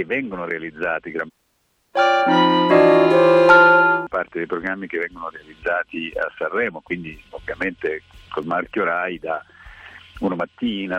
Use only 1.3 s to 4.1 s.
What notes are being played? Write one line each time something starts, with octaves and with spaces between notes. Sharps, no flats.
F4 C#5 D5 G5 F6
F3 C4 D#4 B5
E3 D4 F4 F#4 D5 D#5
G4 C5 C#5
A5 F6